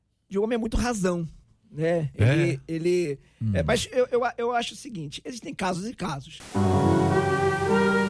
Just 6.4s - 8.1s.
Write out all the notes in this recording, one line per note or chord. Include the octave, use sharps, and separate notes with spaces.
G2 F#4
F#2
C#3
E3
F#3 G4
G3 A#4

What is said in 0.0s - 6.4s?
de um homem é muito razão. Né? É? Ele. ele é, mas eu, eu, eu acho o seguinte: existem casos e casos.